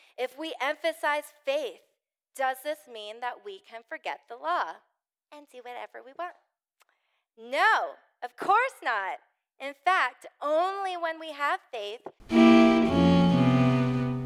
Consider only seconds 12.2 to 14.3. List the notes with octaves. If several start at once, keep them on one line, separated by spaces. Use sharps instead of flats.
A#3 E4 G4
F2 A#3 C#4
C3 B3